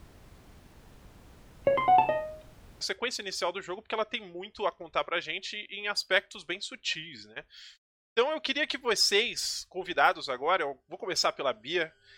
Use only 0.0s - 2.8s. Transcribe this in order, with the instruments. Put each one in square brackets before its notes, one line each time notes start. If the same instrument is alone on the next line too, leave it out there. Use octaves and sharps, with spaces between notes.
[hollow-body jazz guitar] C#5
C6
F#5
A5
D#5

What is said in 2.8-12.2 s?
sequência inicial do jogo, porque ela tem muito a contar pra gente em aspectos bem sutis, né? Então eu queria que vocês, convidados agora, eu vou começar pela Bia,